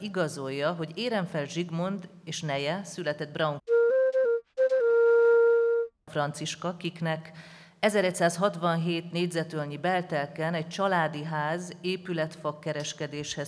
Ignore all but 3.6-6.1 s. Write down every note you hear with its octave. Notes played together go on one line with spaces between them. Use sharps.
A#4
C5
C5
A#4
C5
C5
A#4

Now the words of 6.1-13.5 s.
Franciska, kiknek 1167 négyzetölnyi beltelken egy családi ház épületfak kereskedéshez